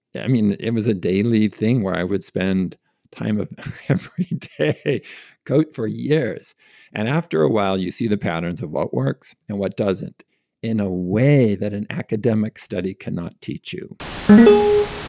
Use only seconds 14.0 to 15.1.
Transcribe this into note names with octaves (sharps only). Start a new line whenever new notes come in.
G#3
A#3
G#4